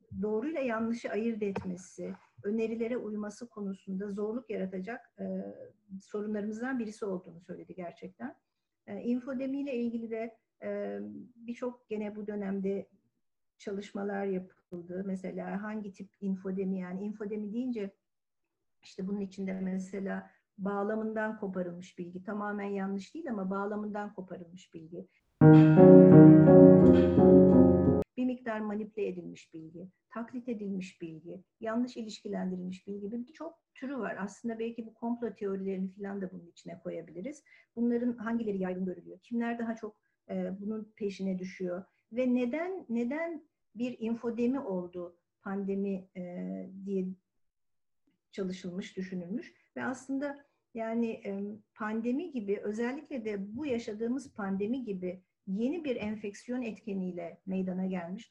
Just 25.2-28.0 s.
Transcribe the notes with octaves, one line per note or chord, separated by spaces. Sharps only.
D#3
F#3 C#4
D#3
F#3 C#4
F2
C#3 F#3 C#4
F2
C#3